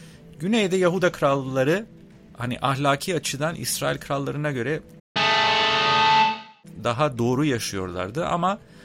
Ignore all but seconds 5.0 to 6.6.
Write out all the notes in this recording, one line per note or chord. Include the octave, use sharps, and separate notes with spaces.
A3 G#4